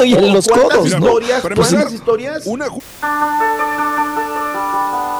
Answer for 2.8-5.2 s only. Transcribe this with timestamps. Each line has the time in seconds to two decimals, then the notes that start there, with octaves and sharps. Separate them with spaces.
3.02 D4
3.21 D4
3.40 A4
3.59 D5
3.78 D4
3.97 D4
4.16 A4
4.36 D5
4.54 G3
4.73 G3
4.93 B3